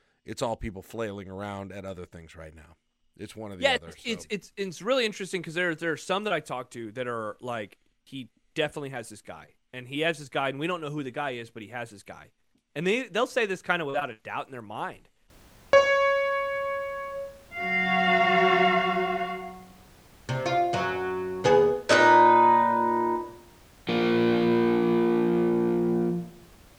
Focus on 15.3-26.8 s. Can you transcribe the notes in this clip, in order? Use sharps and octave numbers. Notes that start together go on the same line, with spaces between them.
C#5
F#3 F#4 F5
C3
F4
F#2 F#3
D#2 B3 G#4
A#2 D#4 G#4 B4
F3 A#3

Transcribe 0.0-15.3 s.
it's all people flailing around at other things right now. It's one of the yeah, other. it's, it's it's it's really interesting because there there are some that I talk to that are like he definitely has this guy and he has this guy and we don't know who the guy is but he has this guy. And they they'll say this kind of without a doubt in their mind.